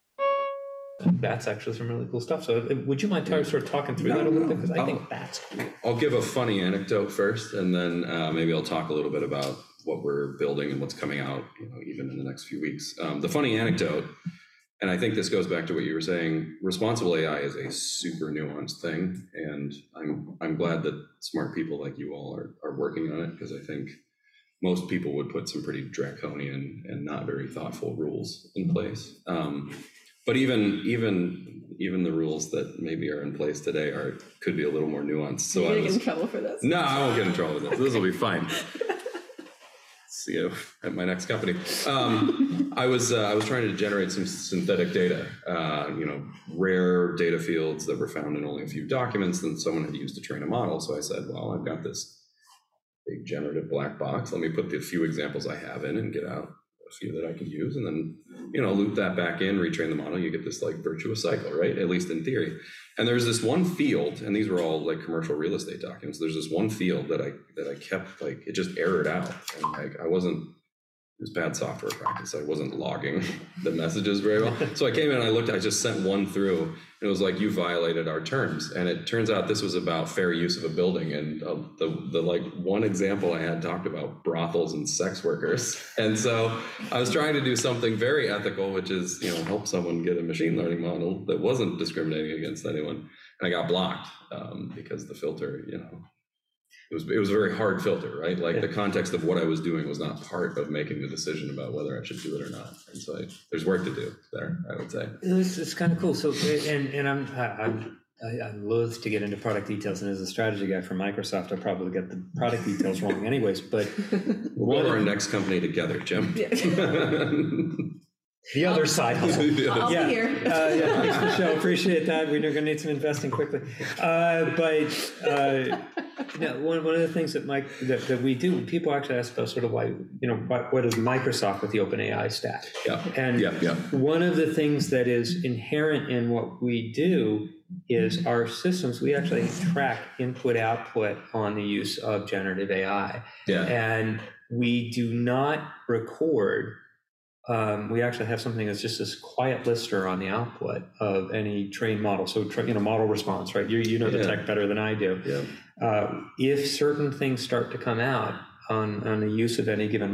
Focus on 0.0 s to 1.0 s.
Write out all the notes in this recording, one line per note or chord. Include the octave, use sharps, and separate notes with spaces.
C#5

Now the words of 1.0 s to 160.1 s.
And that's actually some really cool stuff. So, uh, would you mind sort of talking through No, that a little no. bit? Because I Oh. think that's cool. I'll give a funny anecdote first, and then uh, maybe I'll talk a little bit about what we're building and what's coming out, you know, even in the next few weeks. Um, the funny anecdote, and I think this goes back to what you were saying. Responsible AI is a super nuanced thing, and I'm I'm glad that smart people like you all are are working on it because I think most people would put some pretty draconian and not very thoughtful rules in place. Um, but even even even the rules that maybe are in place today are could be a little more nuanced. So You're I gonna was, get in trouble for this. no, I won't get in trouble with this. This will be fine. See you at my next company. Um, I was uh, I was trying to generate some synthetic data, uh, you know, rare data fields that were found in only a few documents that someone had used to train a model. So I said, well, I've got this big generative black box. Let me put the few examples I have in and get out a few that I can use, and then you know loop that back in, retrain the model. You get this like virtuous cycle, right? At least in theory. And there's this one field, and these were all like commercial real estate documents. There's this one field that I that I kept like it just errored out, and like I wasn't. It was bad software practice. I wasn't logging the messages very well. So I came in and I looked. I just sent one through, and it was like you violated our terms. And it turns out this was about fair use of a building. And uh, the the like one example I had talked about brothels and sex workers. And so I was trying to do something very ethical, which is you know help someone get a machine learning model that wasn't discriminating against anyone. And I got blocked um, because the filter, you know, it was it was a very hard filter, right? Like the context of what I was doing was not part of making the decision about whether I should do it or not. And so I, there's work to do there, I would say. It's, it's kind of cool. So, and and I'm I- I'm I- I'm loath to get into product details, and as a strategy guy for Microsoft, I'll probably get the product details wrong, anyways. But We'll to our next company together, Jim. the other side hustle. Yeah. here. Uh, yeah, thanks, Michelle. Appreciate that. We're going to need some investing quickly. Uh, but uh, one, one of the things that Mike that, that we do, people actually ask about sort of why you know what, what is Microsoft with the OpenAI stack? yeah. And Yeah, yeah. one of the things that is inherent in what we do is our systems, we actually track input output on the use of generative AI. Yeah. And we do not record. Um, we actually have something that's just this quiet lister on the output of any trained model. So, tra- you know, model response, right? You, you know the Yeah. tech better than I do. Yeah. Uh, if certain things start to come out on, on the use of any given